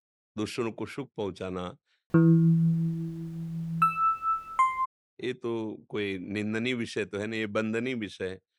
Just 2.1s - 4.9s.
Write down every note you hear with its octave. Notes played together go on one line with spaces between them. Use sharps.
E3
E6
C6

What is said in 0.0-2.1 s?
दूसरों को सुख पहुंचाना,